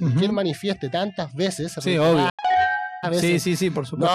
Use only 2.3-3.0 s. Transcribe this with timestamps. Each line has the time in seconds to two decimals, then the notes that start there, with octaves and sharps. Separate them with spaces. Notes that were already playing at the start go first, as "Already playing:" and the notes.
2.39 G#5
2.44 F#5
2.50 A#6
2.56 G6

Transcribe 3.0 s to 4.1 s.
Sí, veces, sí, sí, por supuesto.